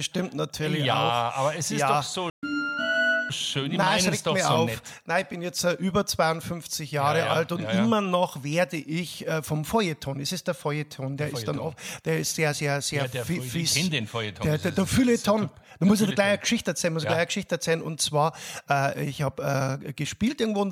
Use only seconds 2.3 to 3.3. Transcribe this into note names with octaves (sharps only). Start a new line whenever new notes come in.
D4 F6
B3 E5 F#6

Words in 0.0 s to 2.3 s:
stimmt natürlich Ja, auch. aber es ist doch so